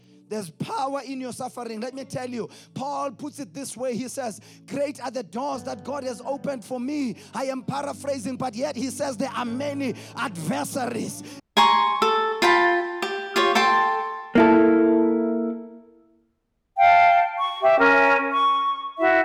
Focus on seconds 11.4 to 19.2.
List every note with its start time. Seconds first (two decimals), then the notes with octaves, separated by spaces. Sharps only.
11.57 G#5 A#5 C6 C#6
12.02 A4
12.42 F4 G5 A5 B5
13.02 G4
13.36 F4 G4 C#5
13.55 A4 G5 A5 C6
14.35 A#3 E4 A4
16.79 F5 G5 A5
17.39 C#6
17.62 G4 E5
17.79 C#4 A#4 G#5
18.31 C#6
18.98 E4 F#4 E5